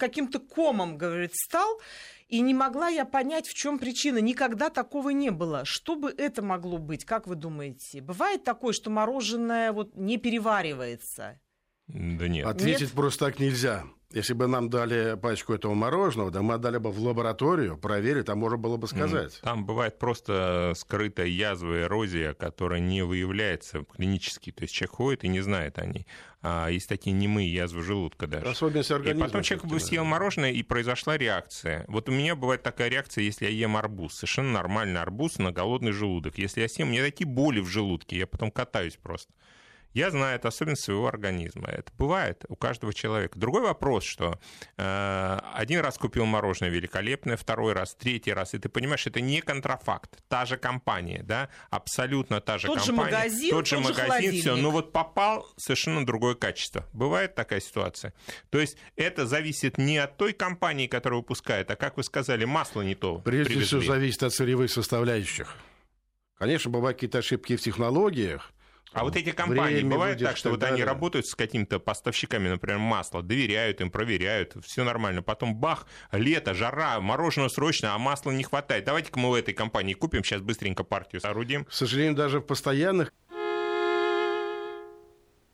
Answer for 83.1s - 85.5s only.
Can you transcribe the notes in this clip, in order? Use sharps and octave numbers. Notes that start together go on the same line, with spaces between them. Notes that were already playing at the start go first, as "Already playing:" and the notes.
F4 G#4